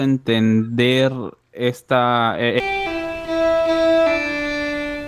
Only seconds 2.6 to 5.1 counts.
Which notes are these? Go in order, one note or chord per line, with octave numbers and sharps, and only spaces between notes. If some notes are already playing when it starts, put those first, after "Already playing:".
Already playing: G4
E4
E4
E4
D4